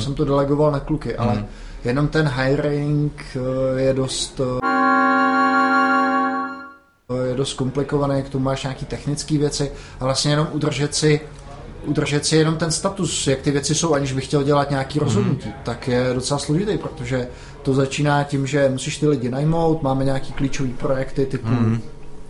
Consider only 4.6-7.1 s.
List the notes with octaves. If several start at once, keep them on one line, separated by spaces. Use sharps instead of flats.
F#2 C4 D#4 C#5 C6 F6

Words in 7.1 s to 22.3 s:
je dost komplikovaný, k tomu máš nějaký technické věci a vlastně jenom udržet si udržet si jenom ten status, jak ty věci jsou, aniž bych chtěl dělat nějaký hmm. rozhodnutí, mm. tak je docela složitý, protože to začíná tím, že musíš ty lidi najmout, máme nějaký klíčové projekty typu mm